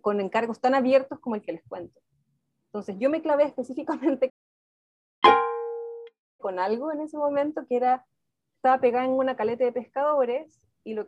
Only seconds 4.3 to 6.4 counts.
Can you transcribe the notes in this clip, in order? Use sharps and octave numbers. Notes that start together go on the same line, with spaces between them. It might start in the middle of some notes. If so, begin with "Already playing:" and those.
A#4 G5 G#5 C6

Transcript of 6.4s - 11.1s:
con algo en ese momento que era estaba pegada en una caleta de pescadores y lo